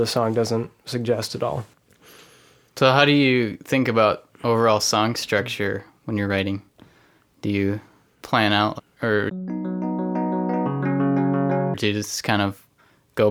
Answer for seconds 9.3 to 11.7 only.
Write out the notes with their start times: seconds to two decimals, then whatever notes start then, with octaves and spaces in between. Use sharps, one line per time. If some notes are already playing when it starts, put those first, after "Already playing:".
9.31 F#3
9.48 B3 D#4
9.65 F#3
9.82 B3 D#4
9.99 F#3
10.15 B3 D#4
10.32 F#3
10.49 B3 D#4
10.66 C#3
10.82 F#3 C#4
11.00 C#3
11.17 F#3 C#4
11.34 C#3
11.50 F#3 C#4